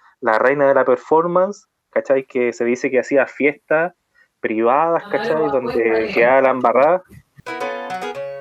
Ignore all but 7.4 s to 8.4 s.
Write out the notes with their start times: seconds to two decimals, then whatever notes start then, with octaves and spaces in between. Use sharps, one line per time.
7.46 B3 E4 A#4
7.60 B3 C#4 F4 A4
7.90 F#3 F#4
8.02 B3 G#4 A#4
8.15 C#3 C#5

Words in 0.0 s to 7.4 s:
la reina de la performance, ¿cachai? Que se dice que hacía fiestas privadas, ¿cachai? Donde quedaba la embarrada.